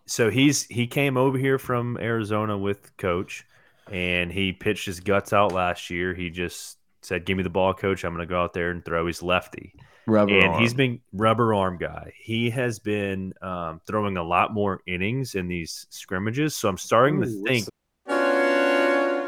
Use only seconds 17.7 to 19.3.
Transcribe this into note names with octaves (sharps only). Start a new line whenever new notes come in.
B3 C#4 D4 F4 F#4 C#5